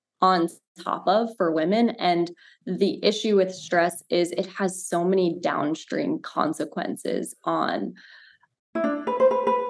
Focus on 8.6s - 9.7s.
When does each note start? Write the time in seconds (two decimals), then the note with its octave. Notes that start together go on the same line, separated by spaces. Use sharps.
8.75 E4
8.84 D4
9.07 B4
9.20 C5
9.31 B4
9.47 B4